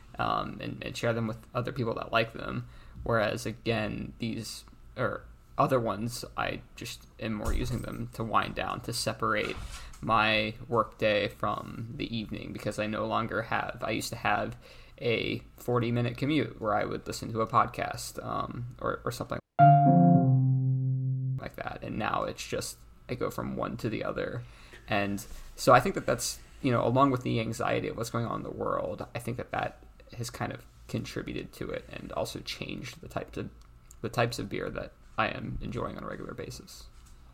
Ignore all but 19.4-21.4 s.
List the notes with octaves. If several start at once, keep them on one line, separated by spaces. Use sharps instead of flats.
D3 F5
F3 C4
C3